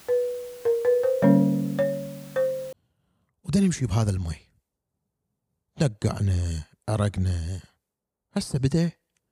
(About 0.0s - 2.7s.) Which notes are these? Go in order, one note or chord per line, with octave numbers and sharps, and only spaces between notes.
B4
A#4
B4
C5
D3 G3 A#3 C#4 C#5
C#5
C5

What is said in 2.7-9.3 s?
ودا نمشي بهذا المي. دقعنا أرقنا. هسه بدأ